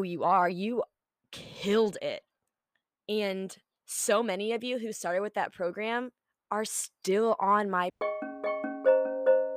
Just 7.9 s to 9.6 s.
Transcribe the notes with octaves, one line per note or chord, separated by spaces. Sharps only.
G#4 D#5 G5 C#6
C#4
G#4 D#5 G5 C#6
C#4
G#4 C5 D#5 A#5
C#4
G#4 C5 D#5 A#5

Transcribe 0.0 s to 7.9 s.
you are. You killed it. And so many of you who started with that program are still on my